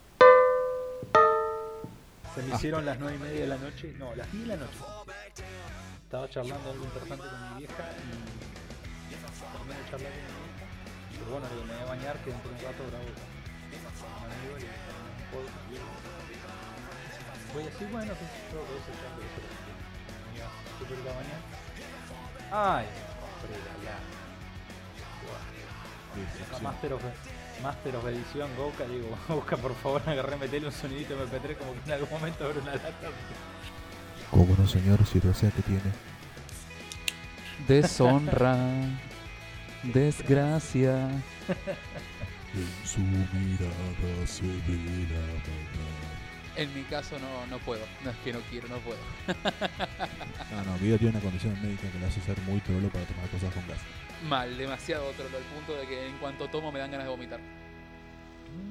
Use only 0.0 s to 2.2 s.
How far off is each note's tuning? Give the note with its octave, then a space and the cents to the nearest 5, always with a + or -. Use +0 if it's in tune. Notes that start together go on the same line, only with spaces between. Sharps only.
B4 +45 D5 +20
A4 +15 D#5 +0